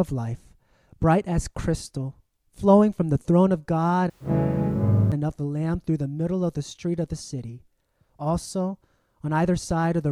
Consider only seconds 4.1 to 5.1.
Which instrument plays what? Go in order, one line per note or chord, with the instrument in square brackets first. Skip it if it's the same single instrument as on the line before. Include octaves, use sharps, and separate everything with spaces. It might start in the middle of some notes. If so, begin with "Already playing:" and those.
[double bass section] E2 C#3 E3 F#3 G#3 A3
G#1 F#2 B2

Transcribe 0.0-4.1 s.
of life, bright as crystal, flowing from the throne of God